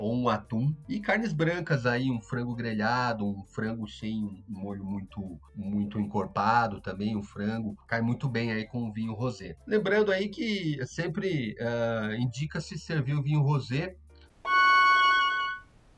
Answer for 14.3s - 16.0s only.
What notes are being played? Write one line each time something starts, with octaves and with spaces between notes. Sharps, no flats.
C#6 F#6